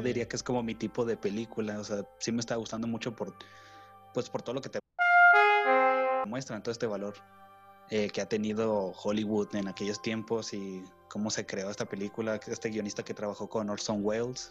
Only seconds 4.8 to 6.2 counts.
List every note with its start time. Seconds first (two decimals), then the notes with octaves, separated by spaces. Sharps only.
4.99 F5
5.33 G#4
5.66 C4